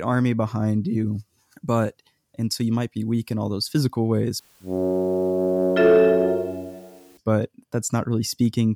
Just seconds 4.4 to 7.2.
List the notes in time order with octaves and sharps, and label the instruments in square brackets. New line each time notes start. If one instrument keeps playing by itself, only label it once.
[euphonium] F#2
[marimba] F4 A4 E5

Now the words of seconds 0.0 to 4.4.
army behind you. But and so you might be weak in all those physical ways